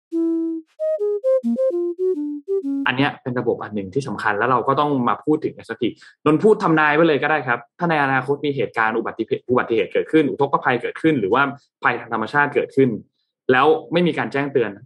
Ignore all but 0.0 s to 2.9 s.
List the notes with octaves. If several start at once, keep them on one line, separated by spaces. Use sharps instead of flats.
E4
D#5
G#4
C5
A#3
C5
F4
F#4
D4
G4
C#4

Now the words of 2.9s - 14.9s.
อันเนี้ยเป็นระบบอันหนึ่งที่สำคัญแล้วเราก็ต้องมาพูดถึงกันสักทีนนพูดทำนายไว้เลยก็ได้ครับ ถ้าในอนาคตมีเหตุการณ์อุบัติเหตุอุบัติเหตุเกิดขึ้น อุทกภัยเกิดขึ้น หรือว่าภัยทางธรรมชาติเกิดขึ้นแล้วไม่มีการแจ้งเตือน